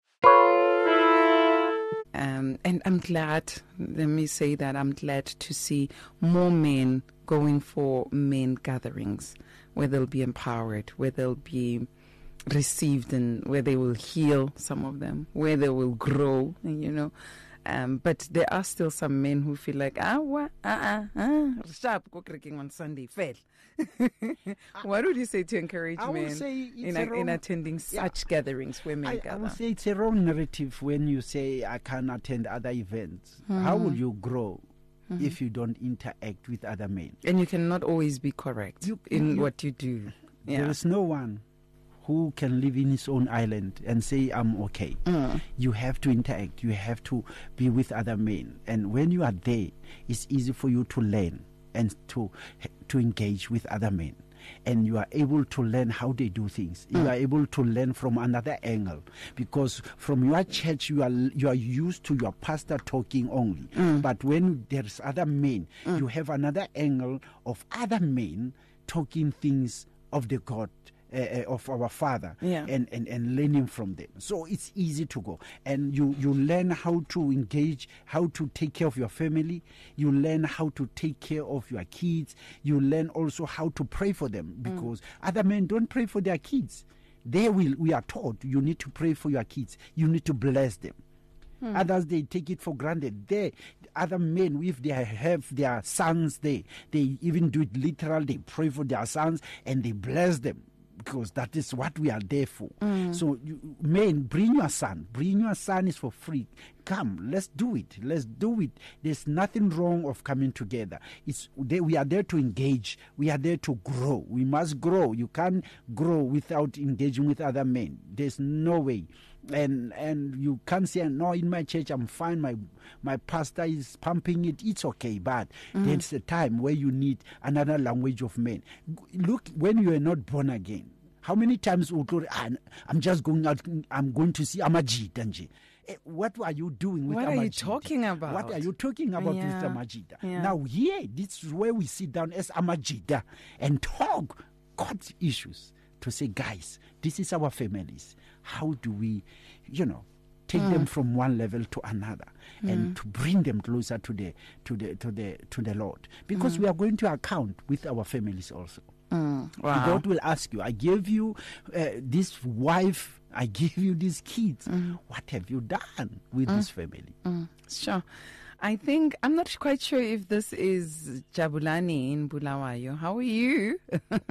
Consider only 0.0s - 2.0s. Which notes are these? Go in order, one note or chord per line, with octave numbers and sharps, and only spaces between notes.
F4 A4 B4 C#5
E4